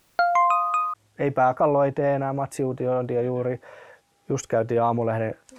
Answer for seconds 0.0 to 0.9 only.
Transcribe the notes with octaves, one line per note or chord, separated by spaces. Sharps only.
F5
C6
D#6
D#6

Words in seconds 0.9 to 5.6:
ei pääkallo ei tee enää matsiuutisointia juuri. Just käytiin aamulehden